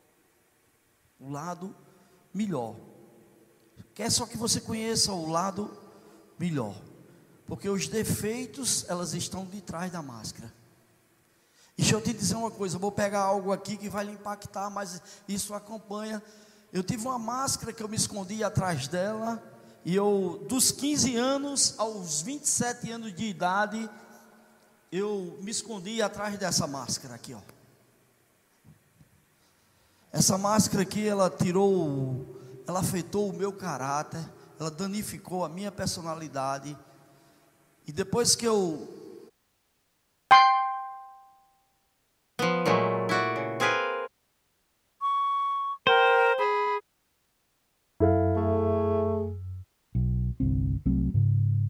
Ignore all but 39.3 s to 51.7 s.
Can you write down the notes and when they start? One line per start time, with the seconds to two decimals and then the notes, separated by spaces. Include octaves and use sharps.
40.31 G5 C6
42.39 F3 B3
42.66 A#2 F#3 G#3 A3
43.09 E4 F#4 D5
43.36 C#3
43.60 C4 G#4 A#4 B4 F5
45.02 C#6
45.87 A#4 C5 G5
46.39 G#4 B5
48.00 F#2 E4 A4 F5
48.36 A3 G#4
49.95 B1
50.40 G1 C2 C4
50.86 C2 F#3 A3 C4
51.14 G#2 C#3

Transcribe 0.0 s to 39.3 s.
o lado melhor. Quer só que você conheça o lado melhor. Porque os defeitos, elas estão de trás da máscara. Deixa eu te dizer uma coisa, vou pegar algo aqui que vai lhe impactar, mas isso acompanha. Eu tive uma máscara que eu me escondi atrás dela, e eu, dos 15 anos aos 27 anos de idade, eu me escondi atrás dessa máscara aqui, ó. Essa máscara aqui, ela tirou, ela afetou o meu caráter, ela danificou a minha personalidade. E depois que eu